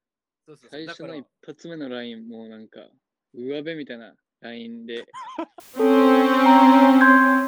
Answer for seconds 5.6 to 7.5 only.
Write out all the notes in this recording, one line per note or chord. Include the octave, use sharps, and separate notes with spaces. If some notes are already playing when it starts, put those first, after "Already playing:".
C4 C#4 A4
A#5
C6 G6 G#6